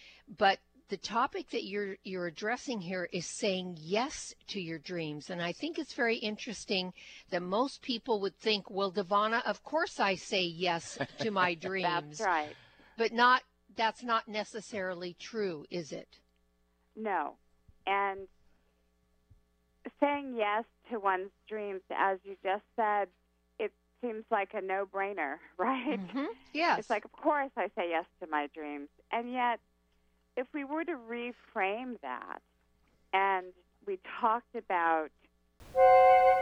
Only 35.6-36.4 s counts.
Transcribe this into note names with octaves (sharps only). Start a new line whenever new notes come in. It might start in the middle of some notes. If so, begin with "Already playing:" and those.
C5 F#5